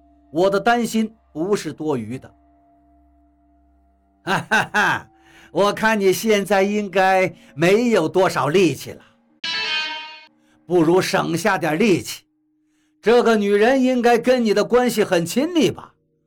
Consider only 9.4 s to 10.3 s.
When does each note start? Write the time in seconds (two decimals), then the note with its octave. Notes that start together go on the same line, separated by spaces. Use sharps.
9.45 E4
9.55 A4
9.65 D#4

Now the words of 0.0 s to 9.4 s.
我的担心不是多余的。哈 哈哈！我看你现在应该没有多少力气了，